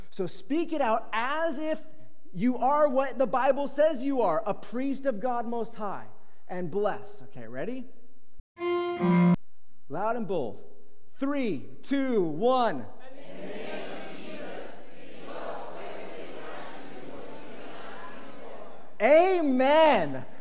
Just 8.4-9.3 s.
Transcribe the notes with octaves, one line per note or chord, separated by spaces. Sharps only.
F4
F3 G3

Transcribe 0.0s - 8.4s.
So speak it out as if you are what the Bible says you are a priest of God Most High. And bless. Okay, ready?